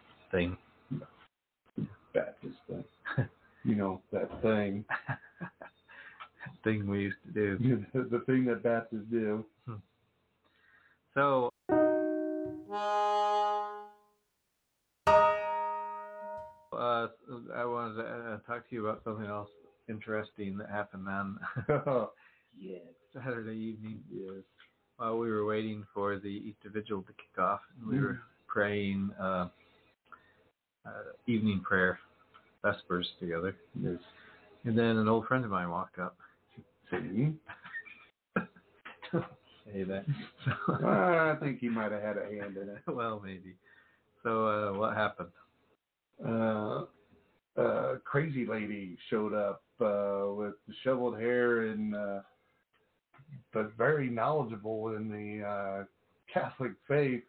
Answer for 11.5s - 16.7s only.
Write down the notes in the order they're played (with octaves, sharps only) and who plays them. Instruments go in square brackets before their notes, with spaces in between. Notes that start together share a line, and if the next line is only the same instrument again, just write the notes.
[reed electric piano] D#4 F#4
[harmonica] G#3
[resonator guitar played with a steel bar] G#3 [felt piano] D#5 A#5 D#6